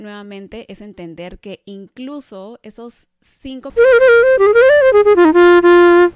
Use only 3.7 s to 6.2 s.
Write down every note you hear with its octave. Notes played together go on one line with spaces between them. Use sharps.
A#4
C5
A#4
C5
A#4
C5
G4
G#4
A#4
C5
D5
C5
G#4
G#4
F4
D#4
F4
F4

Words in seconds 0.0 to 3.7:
nuevamente es entender que incluso esos cinco